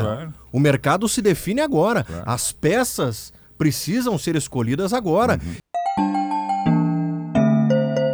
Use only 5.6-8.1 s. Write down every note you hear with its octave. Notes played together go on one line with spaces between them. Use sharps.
F5
G5
G3 D4 A5
G5
A5
G5
E3 A#3 D4
D3 A3 C4 E5
C5
C5